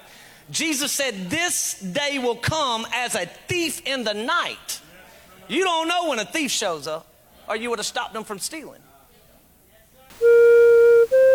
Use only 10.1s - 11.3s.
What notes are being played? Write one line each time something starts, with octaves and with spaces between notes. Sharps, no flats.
A#4
C5